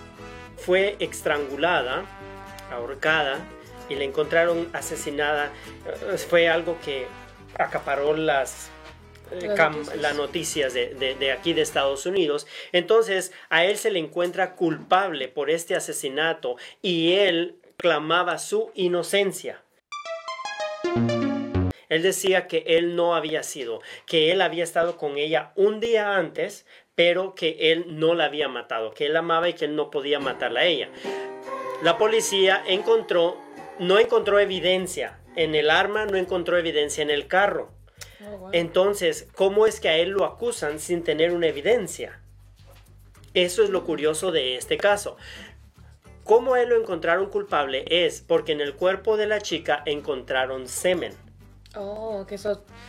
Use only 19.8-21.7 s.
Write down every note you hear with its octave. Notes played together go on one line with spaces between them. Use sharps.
D6
E5
C6
G#5
D#5
F4
A#2
D5
C#4
F#2